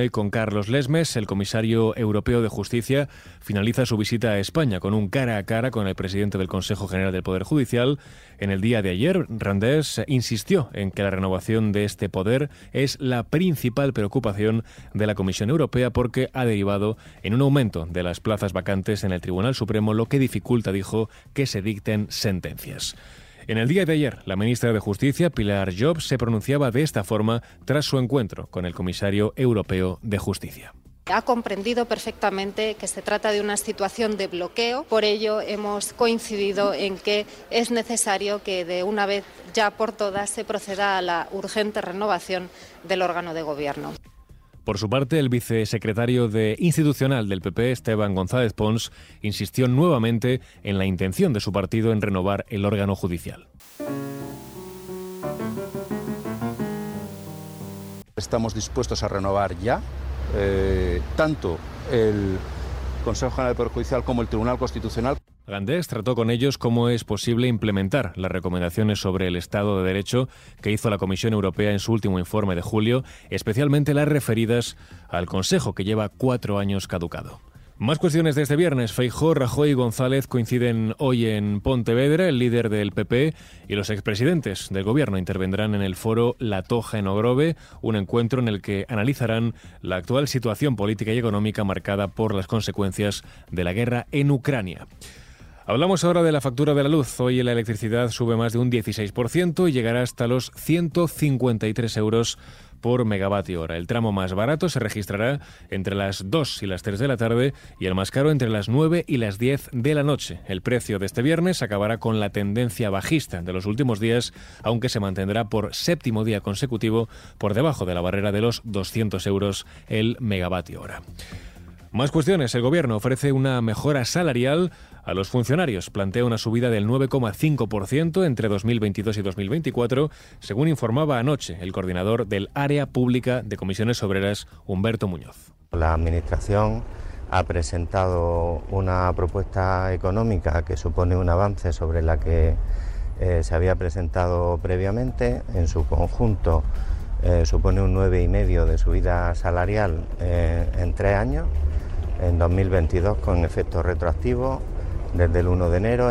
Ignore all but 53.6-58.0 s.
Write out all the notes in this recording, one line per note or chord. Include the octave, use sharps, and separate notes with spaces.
D4
A#2 C#3 C#4
C2
F#3
F#3
D2 D3 D4
A2 A3
F#3 G3
G3
D2 G#3
G#3
D2 A2 A3
A#2 A#3
D#3 G#3
G2
D#3
G2